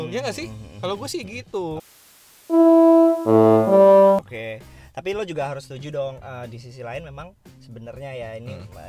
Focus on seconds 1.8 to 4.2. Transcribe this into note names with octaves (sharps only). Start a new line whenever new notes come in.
E4
A2
G3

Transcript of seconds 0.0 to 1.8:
Ya nggak sih? Kalau gua sih gitu.